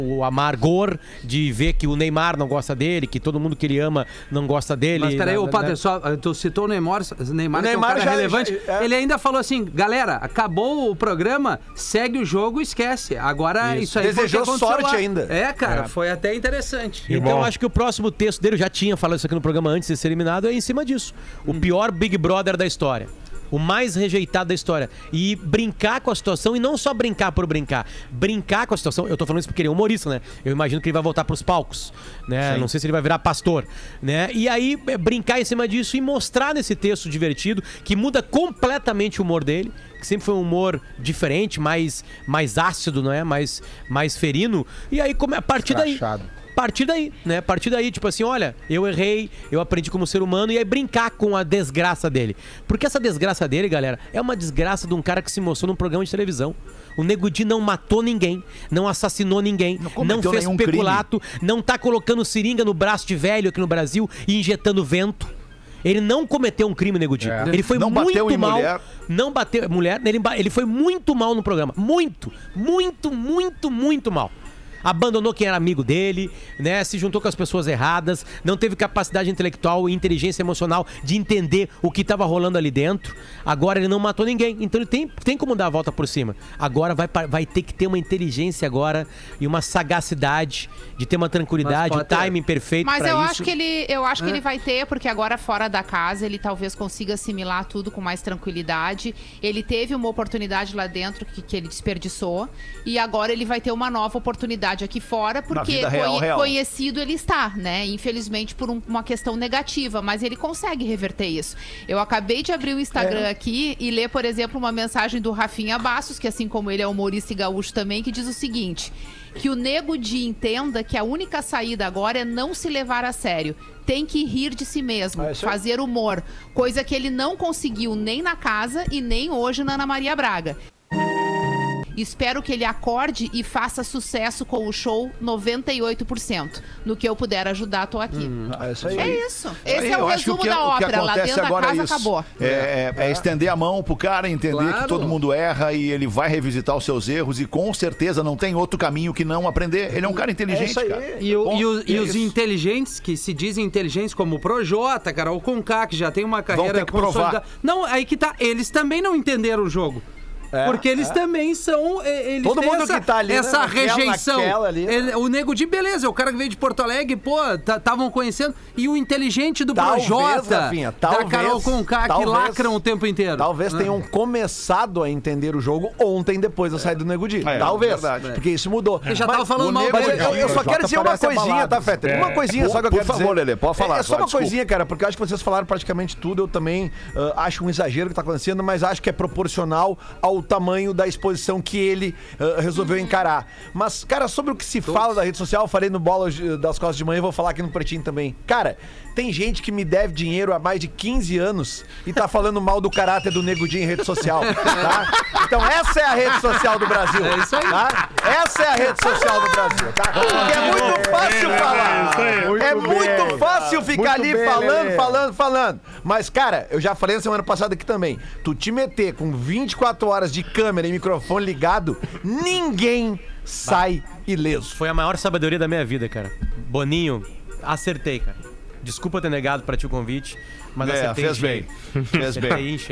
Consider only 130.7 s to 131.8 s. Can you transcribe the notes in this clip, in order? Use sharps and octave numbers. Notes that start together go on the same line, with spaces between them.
E3 G3 D#4 A#5
C#3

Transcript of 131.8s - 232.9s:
Espero que ele acorde e faça sucesso com o show 98%. No que eu puder ajudar, tô aqui. É isso. É isso. Esse Aí é o resumo que- da o que ópera. Lá acontece dentro da agora casa é isso. acabou. É, é- é estender a mão pro cara, entender Claro. que todo mundo erra e ele vai revisitar os seus erros e com certeza não tem outro caminho que não aprender. Ele é um cara inteligente, isso aí. cara. E, o- e o- e os inteligentes, que se dizem inteligentes, como o Projota, cara, o Conká, que já tem uma carreira consolidada. Não, aí que tá. Eles também não entenderam o jogo. É, Porque eles é. também são. eh, Eles Todo mundo essa, que tá ali, né, Essa naquela- rejeição. naquela ali, né? Ele- o nego de beleza, o cara que veio de Porto Alegre, pô, estavam conhecendo. E o inteligente do Talvez, Projota, Rafinha, da talvez, Carol Conká, que talvez- lacram o tempo inteiro. Talvez Ah. tenham começado a entender o jogo ontem, depois da saída do Nego Di. É, talvez. verdade. Porque isso mudou. Eu já tava falando mal. Mas eu, eu só quero dizer uma coisinha, tá, Fetter? Uma É. coisinha Por- só que eu por quero favor, dizer. Lelê, pode falar, É, é só uma coisinha, cara, porque eu acho que vocês falaram praticamente tudo. Eu também acho um exagero o que tá acontecendo, mas acho que é proporcional ao tamanho da exposição que ele ah, resolveu encarar. Mas, cara, sobre o que se fala da rede social, eu falei no Bola das Costas de Manhã vou falar aqui no Pretinho também. Cara, tem gente que me deve dinheiro há mais de 15 anos e tá falando mal do caráter do Nego Di em rede social, tá? Então essa é a rede social do Brasil. É isso aí. Tá? Essa é a rede social do Brasil, tá? Porque é muito fácil falar. aí. Muito É bem. muito fácil ficar ali falando, falando, falando. Mas, cara, eu já falei na semana passada aqui também. Tu te meter com 24 horas de câmera e microfone ligado, ninguém sai ileso. Foi a maior sabedoria da minha vida, cara. Boninho, acertei, cara. Desculpa ter negado pra ti o convite, mas É, acertei. fez em bem. Fez bem.